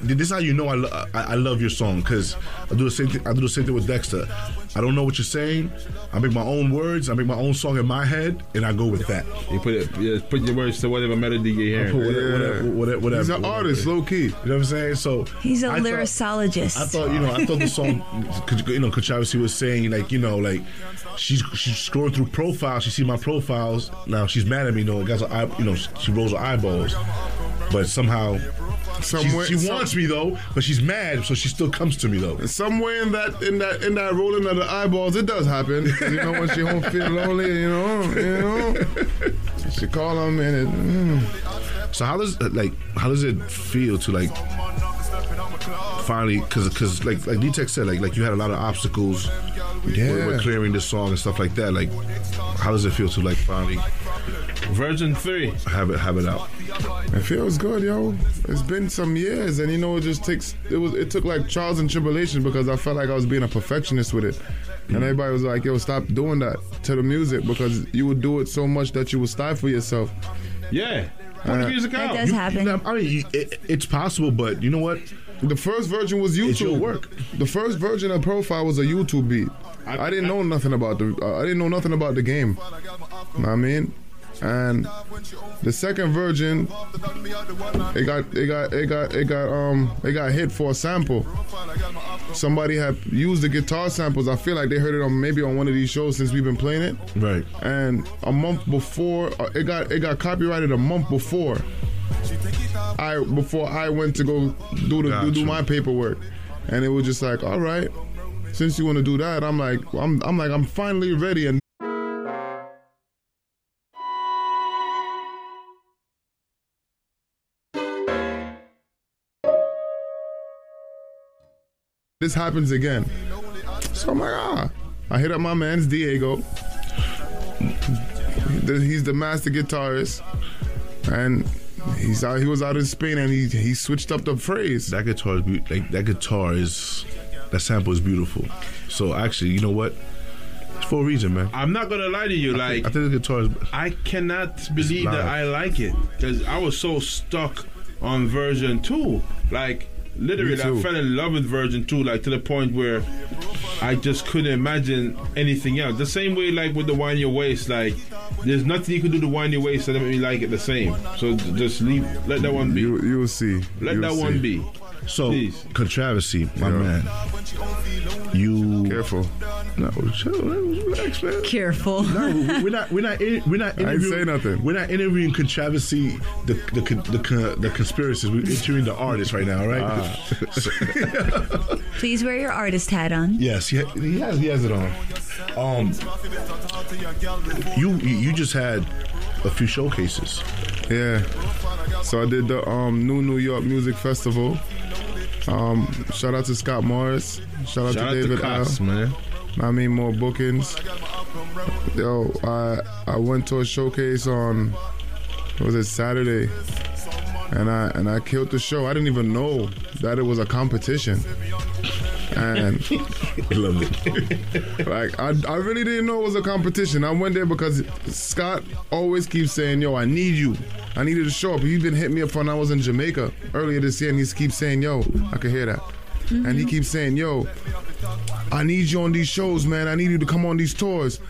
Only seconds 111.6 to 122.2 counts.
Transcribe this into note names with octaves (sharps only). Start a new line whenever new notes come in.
A#3 E4 G#4 A#4
C3 C#5 F5 C6
F#4 B5
D4 G4 B4
D#2 G3 A#3 E4 C5 C#5
C#5 D#5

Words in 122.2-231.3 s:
this happens again. So I'm like, ah, I hit up my man's Diego. He's the master guitarist, and he's out. He was out in Spain, and he he switched up the phrase. That guitar is beau- like that guitar is that sample is beautiful. So actually, you know what? It's for a reason, man. I'm not gonna lie to you. I like think, I think the guitar is. I cannot believe that. I like it because I was so stuck on version two. Like literally, I fell in love with version two, like to the point where I just couldn't imagine anything else. The same way, like with the wind your waist, like there's nothing you can do to wine your waist that make me like it the same. So just leave, let that one be. You you will see. Let You'll that see. one be. So controversy, my man. You careful. No, chill, relax, man. Careful. No, we're not. We're not. in- We're not. I ain't interviewing- say nothing. We're not interviewing controversy. The the con- the, the conspiracies. We're interviewing the artist right now, right? Ah. Please wear your artist hat on. yes, he, he has. He has it on. Um, you you just had a few showcases. Yeah. So I did the um, New New York Music Festival. Um, shout out to Scott Morris. Shout out Shout out to to David Cox, Al. man. I mean more bookings. Yo, I I went to a showcase on was it Saturday, and I and I killed the show. I didn't even know that it was a competition. And I love it. like I, I really didn't know it was a competition. I went there because Scott always keeps saying, "Yo, I need you. I needed to show up." He's been hitting me up when I was in Jamaica earlier this year, and he keeps saying, "Yo, I can hear that," mm-hmm. and he keeps saying, "Yo." I need you on these shows, man. I need you to come on these tours.